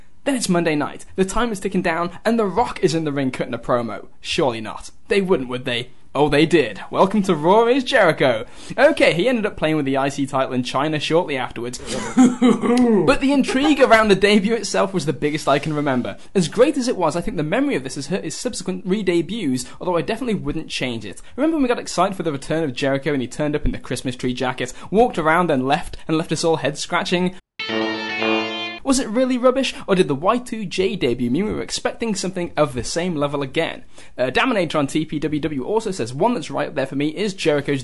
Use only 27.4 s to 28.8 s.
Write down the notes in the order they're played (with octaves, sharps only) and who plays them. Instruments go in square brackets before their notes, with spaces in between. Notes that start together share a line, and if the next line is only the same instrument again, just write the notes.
[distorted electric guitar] A4
[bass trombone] A2 [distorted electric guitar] A#4
[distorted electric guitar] A#4
A4
F#4
[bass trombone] A2 [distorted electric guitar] F4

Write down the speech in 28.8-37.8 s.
Was it really rubbish, or did the Y2J debut mean we were expecting something of the same level again? Uh, Dominator on TPWW also says one that's right up there for me is Jericho's